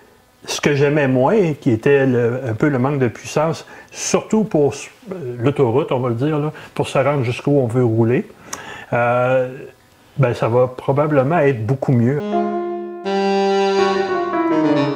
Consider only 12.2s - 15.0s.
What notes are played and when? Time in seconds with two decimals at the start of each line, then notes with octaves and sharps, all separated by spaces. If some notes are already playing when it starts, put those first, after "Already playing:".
Already playing: G#3
12.32 F4
13.05 G3
13.79 F#4
13.96 F#4
14.09 F#4
14.14 F4
14.33 E4
14.50 D#3 D#4
14.63 D3
14.69 D4
14.75 C#3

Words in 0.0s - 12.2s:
ce que j'aimais moins, qui était le- un peu le manque de puissance, surtout pour euh, l'autoroute, on va le dire, là, pour se rendre jusqu'où on veut rouler, euh, ben, ça va probablement être beaucoup mieux.